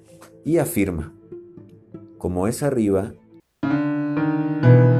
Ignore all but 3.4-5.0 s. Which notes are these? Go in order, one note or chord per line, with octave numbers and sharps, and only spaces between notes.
C#3
D3
D#3
B2 E3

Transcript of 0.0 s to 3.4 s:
y afirma, como es arriba,